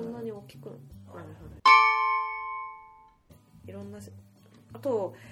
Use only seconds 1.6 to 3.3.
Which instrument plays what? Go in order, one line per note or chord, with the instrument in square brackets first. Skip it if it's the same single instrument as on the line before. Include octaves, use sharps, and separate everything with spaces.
[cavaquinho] A4 D6 [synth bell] C6 C#7